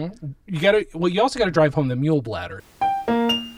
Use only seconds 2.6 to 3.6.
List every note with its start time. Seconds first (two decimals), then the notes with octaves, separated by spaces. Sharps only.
2.81 G5
3.08 A#3
3.29 F7